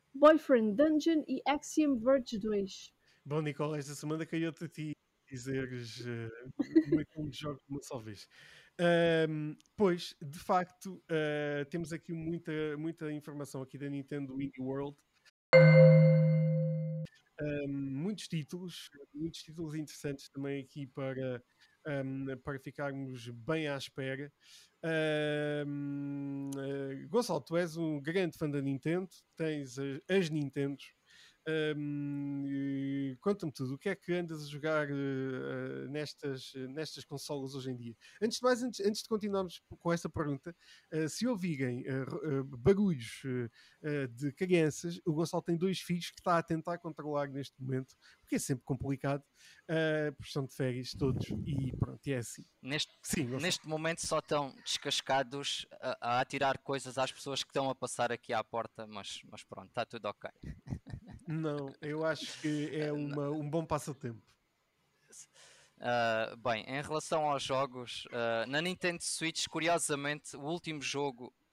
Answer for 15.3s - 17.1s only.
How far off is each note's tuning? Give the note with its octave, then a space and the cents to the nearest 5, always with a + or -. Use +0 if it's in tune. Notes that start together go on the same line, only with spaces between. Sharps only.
D#3 +25 C5 -5